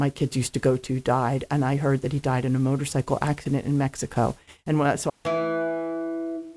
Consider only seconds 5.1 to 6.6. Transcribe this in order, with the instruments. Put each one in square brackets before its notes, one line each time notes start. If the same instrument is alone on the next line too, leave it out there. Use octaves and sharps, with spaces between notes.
[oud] E3 E4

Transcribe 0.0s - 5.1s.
my kids used to go to died and i heard that he died in a motorcycle accident in mexico and when, so